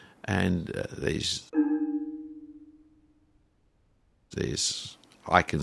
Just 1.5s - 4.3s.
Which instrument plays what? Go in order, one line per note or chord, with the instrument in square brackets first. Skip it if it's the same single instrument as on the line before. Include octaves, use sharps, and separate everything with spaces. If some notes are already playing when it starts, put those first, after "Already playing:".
[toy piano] D4 D#4 A#4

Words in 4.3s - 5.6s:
there's I can